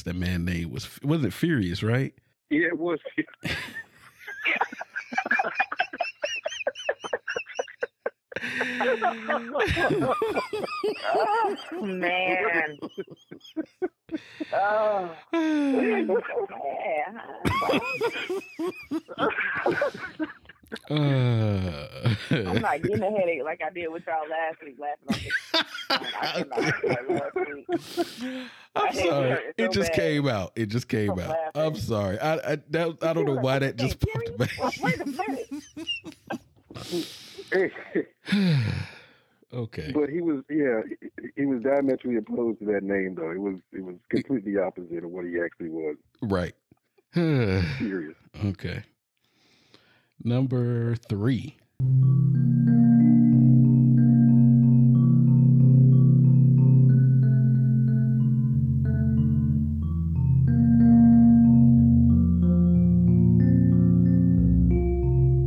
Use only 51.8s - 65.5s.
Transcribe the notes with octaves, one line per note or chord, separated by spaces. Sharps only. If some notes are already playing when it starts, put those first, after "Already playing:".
Already playing: C3
E3
A#3
A#3
D4
C3
C3
A#3
C3
C3
E3
C3
C3
E3
C3
C3
A3
A3
A3
A3
D3
E2
A3
D3
E2
E3
C3
A#3
A#3
A#3
C3
E2
F3
F3
A#2
A#2
C4
F3
C4
C2
F4
C3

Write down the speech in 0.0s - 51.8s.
That man name was wasn't it Furious, right? Yeah, it was. oh man. Oh. Uh, I'm not getting a headache like I did with y'all last week laughing on this. Last week. I'm sorry. it just came out. It just came out. I'm sorry. I I, that, I don't know why that just popped back. Wait a minute. okay. but he was, yeah, he- he was diametrically opposed to that name, though. It was, it was completely opposite of what he actually was. Right. Serious. okay. Number three.